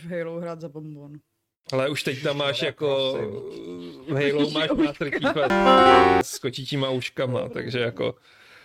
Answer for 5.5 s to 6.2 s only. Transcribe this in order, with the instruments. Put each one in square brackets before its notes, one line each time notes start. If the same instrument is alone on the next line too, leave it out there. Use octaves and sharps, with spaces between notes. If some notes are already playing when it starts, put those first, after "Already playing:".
Already playing: [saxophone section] G3 [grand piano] F4
[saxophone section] C4
[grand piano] F#4
G4
[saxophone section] F#2 [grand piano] F#4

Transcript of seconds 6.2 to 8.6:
s kočičíma uškama, takže jako